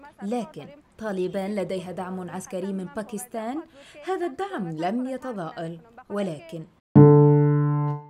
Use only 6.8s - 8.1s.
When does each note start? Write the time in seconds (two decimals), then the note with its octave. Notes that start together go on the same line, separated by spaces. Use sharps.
6.96 D3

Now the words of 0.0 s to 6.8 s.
لكن طالبان لديها دعم عسكري من باكستان؟ هذا الدعم لم يتضاءل. ولكن